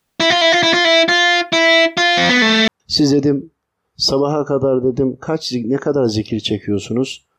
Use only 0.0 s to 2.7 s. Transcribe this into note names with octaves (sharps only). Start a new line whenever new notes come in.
E4
F4
E4
F4
E4
F4
E4
F4
E4
F4
C4
B3
A3